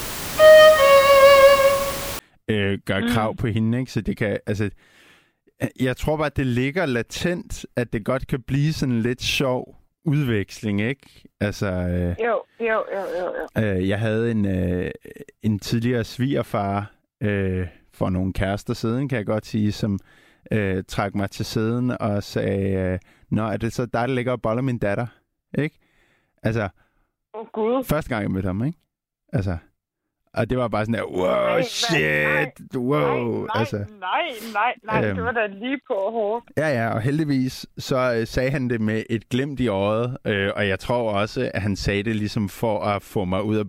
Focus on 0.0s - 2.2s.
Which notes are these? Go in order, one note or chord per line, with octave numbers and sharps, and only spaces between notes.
D#5
C#5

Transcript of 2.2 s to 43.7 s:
øh, gør Mm. krav på hende, ikke? Så det kan, altså, jeg tror bare, at det ligger latent, at det godt kan blive sådan lidt sjov udveksling, ikke? Altså, øh, Jo, jo, jo, jo, jo. Øh, jeg havde en, øh, en tidligere svigerfar øh, for nogle kærester siden, kan jeg godt sige, som øh, trak mig til siden og sagde, øh, Nå, er det så dig, der ligger og boller min datter? Ikke? Altså, oh, Gud. første gang jeg mødte ham, ikke? Altså, Og det var bare sådan der, wow, Nej, shit, nej, wow. nej, altså, nej, nej, nej, Øhm. det var da lige på hårdt. ja, ja, og heldigvis så øh, sagde han det med et glimt i øjet, øh, og jeg tror også, at han sagde det ligesom for at få mig ud af